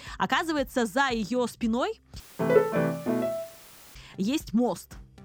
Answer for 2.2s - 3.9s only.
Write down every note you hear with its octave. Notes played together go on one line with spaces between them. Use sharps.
C3 E3 A3
B4
A4
C3 E3 A3 D5
B2 A3 E4
E5